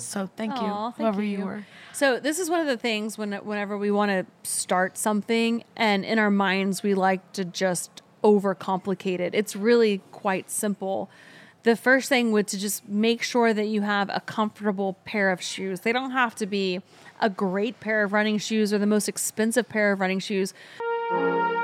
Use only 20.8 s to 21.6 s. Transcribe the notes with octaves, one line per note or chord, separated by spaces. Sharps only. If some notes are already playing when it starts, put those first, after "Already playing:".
Already playing: A#4
F3 G#3 C#4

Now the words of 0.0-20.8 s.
So thank you, thank whoever you. you. were. So this is one of the things when whenever we want to start something and in our minds we like to just overcomplicate it. It's really quite simple. The first thing would to just make sure that you have a comfortable pair of shoes. They don't have to be a great pair of running shoes or the most expensive pair of running shoes.